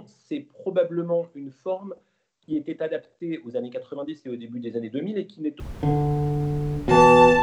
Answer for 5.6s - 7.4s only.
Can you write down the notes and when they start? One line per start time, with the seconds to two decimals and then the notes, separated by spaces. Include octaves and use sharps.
5.83 D3
6.88 B2 E3 A5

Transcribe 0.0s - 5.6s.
C'est probablement une forme qui était adaptée aux années 90 et au début des années 2000 et qui n'est